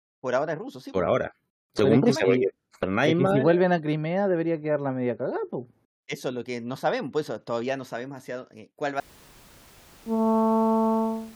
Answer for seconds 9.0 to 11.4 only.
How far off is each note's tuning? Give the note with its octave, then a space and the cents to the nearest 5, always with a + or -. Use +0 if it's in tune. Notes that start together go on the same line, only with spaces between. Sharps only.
A3 +20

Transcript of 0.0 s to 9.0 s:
Por ahora es ruso, sí. por ahora. Según porque- pero nadie más. si vuelven a Crimea debería quedar la media cagada, po. Eso es lo que no sabemos, por eso todavía no sabemos hacia eh, cuál va